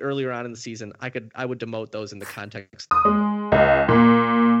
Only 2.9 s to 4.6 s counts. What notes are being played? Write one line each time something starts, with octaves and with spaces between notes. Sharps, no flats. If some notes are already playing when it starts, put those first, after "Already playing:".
D#6
G#3
C#2
A#2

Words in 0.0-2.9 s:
earlier on in the season i could i would demote those in the context of